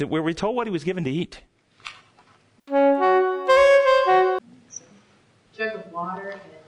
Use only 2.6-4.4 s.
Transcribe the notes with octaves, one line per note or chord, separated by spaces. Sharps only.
C#4
F#4
C5
C#5
C5
F#4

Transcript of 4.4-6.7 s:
Jug of water and